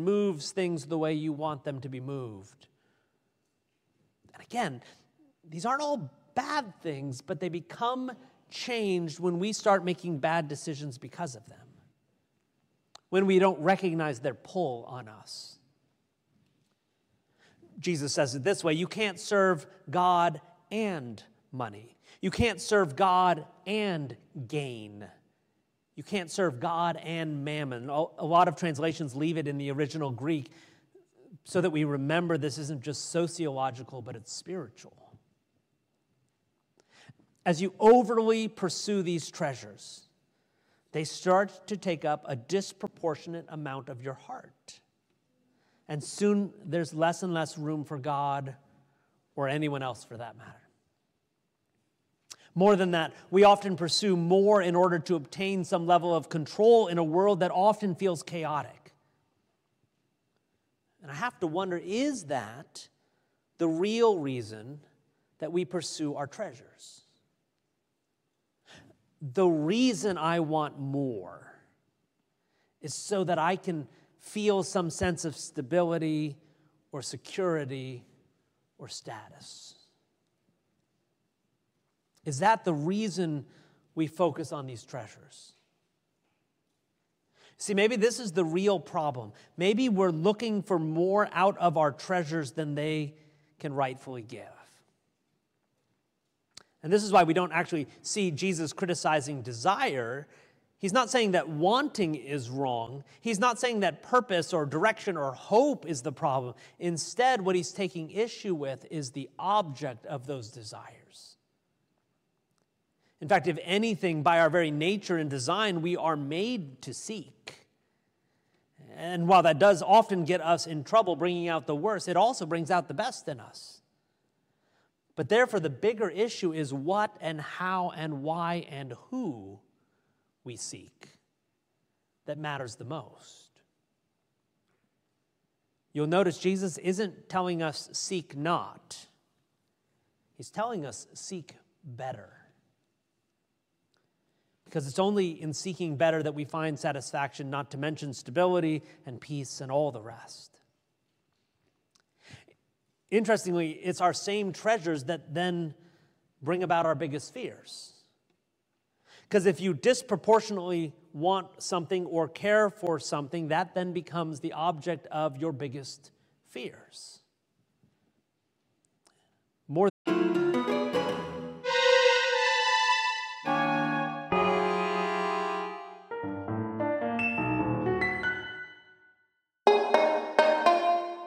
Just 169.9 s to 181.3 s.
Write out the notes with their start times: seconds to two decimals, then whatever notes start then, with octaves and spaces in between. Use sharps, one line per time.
170.07 F#3 A3 E4 F4
170.34 D2 F4
170.54 B3
170.68 G#4 C#5 D5
170.93 F2 D3 B4 C#5 G#5 B5
171.09 E2 F#3
171.62 B4 C5 A#5
172.31 A5 B5
173.46 D#3 A#3 D4 C#5 G#5
174.32 F#3 E4 F4 G4 G#4
176.11 A#4
176.23 G2
176.48 A2
176.80 D4
177.01 A#3
177.19 E7
177.38 B1
177.59 D#1
177.86 F#4
178.01 B6
178.23 F#6
179.67 G#4
179.94 D#4
180.39 D#4
180.66 F4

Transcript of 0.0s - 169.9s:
moves things the way you want them to be moved. And again, these aren't all bad things, but they become changed when we start making bad decisions because of them when we don't recognize their pull on us. Jesus says it this way you can't serve God and money. You can't serve God and gain. You can't serve God and mammon. A lot of translations leave it in the original Greek so that we remember this isn't just sociological, but it's spiritual. As you overly pursue these treasures, they start to take up a disproportionate amount of your heart. And soon there's less and less room for God or anyone else for that matter. More than that, we often pursue more in order to obtain some level of control in a world that often feels chaotic. And I have to wonder is that the real reason that we pursue our treasures? The reason I want more is so that I can feel some sense of stability or security or status. Is that the reason we focus on these treasures? See, maybe this is the real problem. Maybe we're looking for more out of our treasures than they can rightfully give. And this is why we don't actually see Jesus criticizing desire. He's not saying that wanting is wrong. He's not saying that purpose or direction or hope is the problem. Instead, what he's taking issue with is the object of those desires. In fact, if anything, by our very nature and design, we are made to seek. And while that does often get us in trouble, bringing out the worst, it also brings out the best in us. But therefore, the bigger issue is what and how and why and who we seek that matters the most. You'll notice Jesus isn't telling us seek not, He's telling us seek better. Because it's only in seeking better that we find satisfaction, not to mention stability and peace and all the rest. Interestingly, it's our same treasures that then bring about our biggest fears. Because if you disproportionately want something or care for something, that then becomes the object of your biggest fears. More